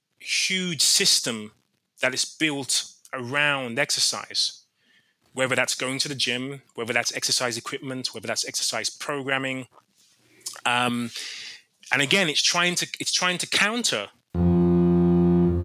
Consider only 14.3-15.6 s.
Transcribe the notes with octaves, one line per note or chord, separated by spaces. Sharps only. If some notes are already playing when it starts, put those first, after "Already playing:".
F2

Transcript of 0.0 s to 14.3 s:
huge system that is built around exercise, whether that's going to the gym, whether that's exercise equipment, whether that's exercise programming. Um, and again, it's trying to it's trying to counter